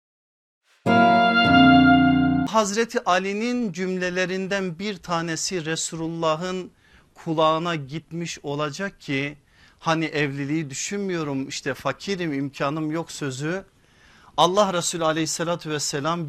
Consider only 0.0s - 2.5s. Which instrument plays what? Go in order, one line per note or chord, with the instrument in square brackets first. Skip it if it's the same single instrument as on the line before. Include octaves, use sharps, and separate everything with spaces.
[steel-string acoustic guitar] F#3 A#3 E4 [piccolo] F5
[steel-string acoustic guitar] F2 D3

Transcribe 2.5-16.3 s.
Hazreti Ali'nin cümlelerinden bir tanesi Resulullah'ın kulağına gitmiş olacak ki hani evliliği düşünmüyorum işte fakirim imkanım yok sözü. Allah Resulü aleyhissalatü vesselam